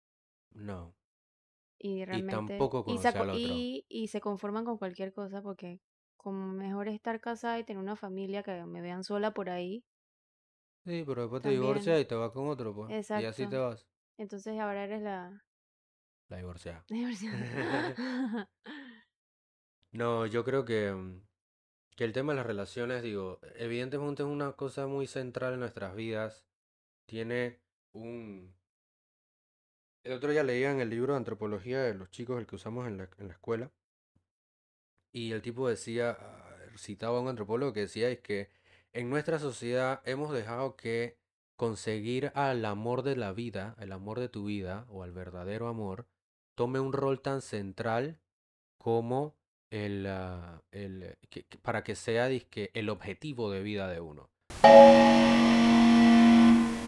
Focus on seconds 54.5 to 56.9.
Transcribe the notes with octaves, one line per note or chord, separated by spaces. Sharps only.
A#3 E4 C#5 E5 G#5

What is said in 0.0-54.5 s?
No. Y realmente. tampoco y, se al otro. y, y se conforman con cualquier cosa porque como mejor es estar casada y tener una familia que me vean sola por ahí. Sí, pero después te divorcias y te vas con otro, pues. Y así Exacto. te vas. Entonces ahora eres la. La divorciada. divorciada. No, yo creo que, mm, que el tema de las relaciones, digo, evidentemente es una cosa muy central en nuestras vidas. Tiene un... El otro día leía en el libro de antropología de los chicos, el que usamos en la, en la escuela, y el tipo decía, ah, citaba a un antropólogo que decía es que en nuestra sociedad hemos dejado que conseguir al amor de la vida, el amor de tu vida, o al verdadero amor, tome un rol tan central como el, ah, el que- para que sea el objetivo de vida de uno.